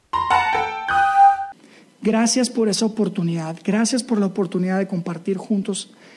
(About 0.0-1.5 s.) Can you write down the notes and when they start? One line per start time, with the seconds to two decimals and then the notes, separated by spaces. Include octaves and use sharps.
0.13 A#5 C6
0.30 F#5 A5 A#5
0.53 A4 G5
0.88 G5 D#6 F#6 G6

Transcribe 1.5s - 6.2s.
Gracias por esa oportunidad. Gracias por la oportunidad de compartir juntos